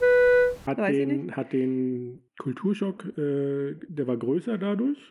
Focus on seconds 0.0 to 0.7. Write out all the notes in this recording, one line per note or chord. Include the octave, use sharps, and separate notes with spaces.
B4